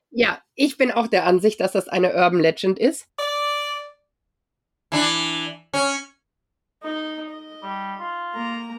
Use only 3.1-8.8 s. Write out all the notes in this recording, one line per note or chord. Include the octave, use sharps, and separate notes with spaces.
D5
E3 D4
C#4
D#4 D#5
D#5
G3
F4
A#3 A#5